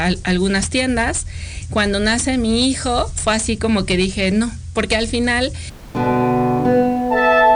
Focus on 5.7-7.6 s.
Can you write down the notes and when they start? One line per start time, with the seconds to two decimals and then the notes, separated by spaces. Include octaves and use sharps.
5.95 B2 D3
6.65 B3
7.11 A4 E5 A5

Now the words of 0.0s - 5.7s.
algunas tiendas. Cuando nace mi hijo, fue así como que dije, no, porque al final